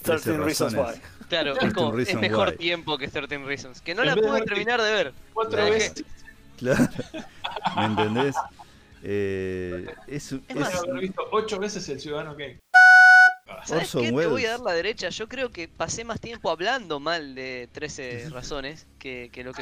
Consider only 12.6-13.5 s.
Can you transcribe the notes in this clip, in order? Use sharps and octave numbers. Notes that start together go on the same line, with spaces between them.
F#5